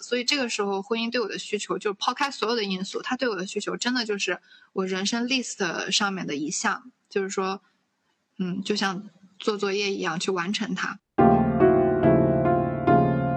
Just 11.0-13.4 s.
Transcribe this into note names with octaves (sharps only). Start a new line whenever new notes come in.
D#2 C#3 F3 A3 F4 G4
E4 F#4
D#2 C#3 F3 A3 E4
F4
D#2 C#3 F3 A3 F4